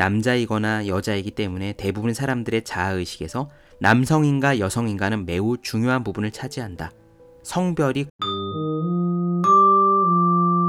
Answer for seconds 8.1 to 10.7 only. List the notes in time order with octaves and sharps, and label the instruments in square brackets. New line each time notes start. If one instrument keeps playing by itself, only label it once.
[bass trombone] G2 [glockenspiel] D#6
[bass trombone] D#3
F3
[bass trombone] G3 [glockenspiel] D6
[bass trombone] F3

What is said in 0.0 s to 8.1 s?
남자이거나 여자이기 때문에 대부분 사람들의 자아의식에서 남성인가 여성인가는 매우 중요한 부분을 차지한다. 성별이